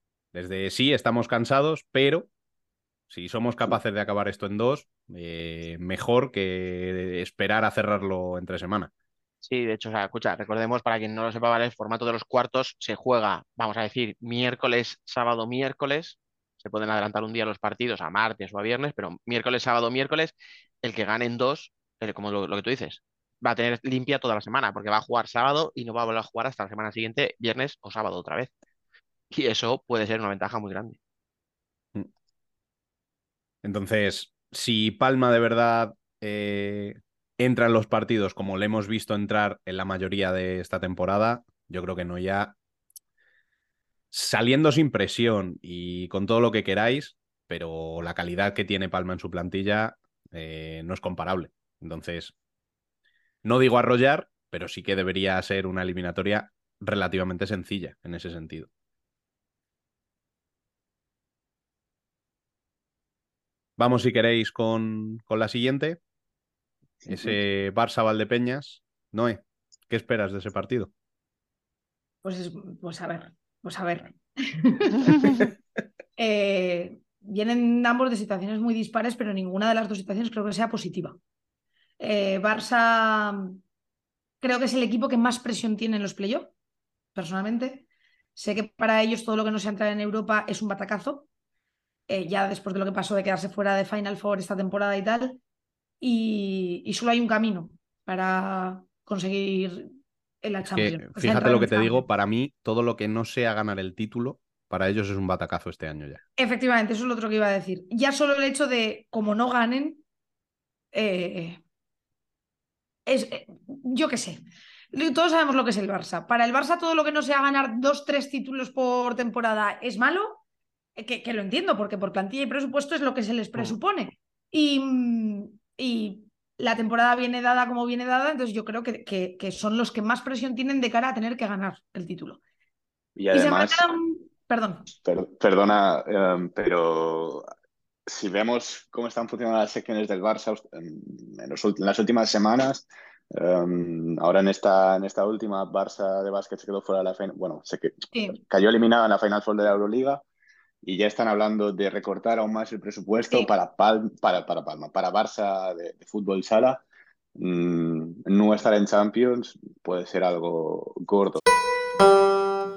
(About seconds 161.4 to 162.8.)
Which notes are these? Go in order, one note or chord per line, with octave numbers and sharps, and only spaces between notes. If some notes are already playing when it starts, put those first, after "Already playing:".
B4
G3